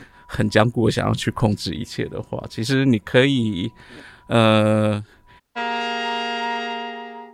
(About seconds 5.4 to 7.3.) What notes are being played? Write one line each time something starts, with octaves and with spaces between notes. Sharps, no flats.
A#3 G4 G#4 A#5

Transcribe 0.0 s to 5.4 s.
很坚固，想要去控制一切的话，其实你可以，呃，